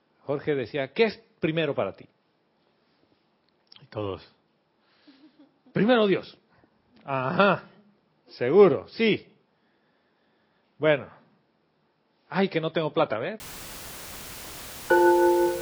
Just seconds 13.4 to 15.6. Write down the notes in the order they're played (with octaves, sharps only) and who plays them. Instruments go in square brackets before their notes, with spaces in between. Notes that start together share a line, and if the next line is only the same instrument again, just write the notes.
[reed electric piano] F4 A#4 C5 A5 F#6